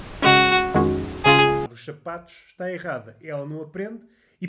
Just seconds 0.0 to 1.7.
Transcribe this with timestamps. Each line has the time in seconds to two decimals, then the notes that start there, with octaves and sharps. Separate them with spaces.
0.22 C#3 G#3 C#4 F#4
0.74 F2 D#3 G#3 C#4 F#4
1.25 C#3 G#3 C#4 F4 G#4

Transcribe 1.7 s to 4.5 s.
dos sapatos, está errada. Ela não aprende e